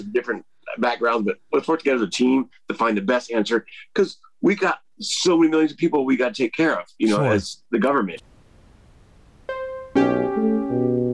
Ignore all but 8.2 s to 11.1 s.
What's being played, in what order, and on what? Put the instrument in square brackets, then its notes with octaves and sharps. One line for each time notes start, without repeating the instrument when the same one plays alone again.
[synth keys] C5
[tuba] B1 [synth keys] C#4 G4
[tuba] A3
B2